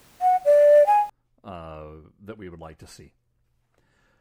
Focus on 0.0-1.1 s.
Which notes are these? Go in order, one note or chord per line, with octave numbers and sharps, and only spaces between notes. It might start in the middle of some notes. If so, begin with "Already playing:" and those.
F#5
D5
G#5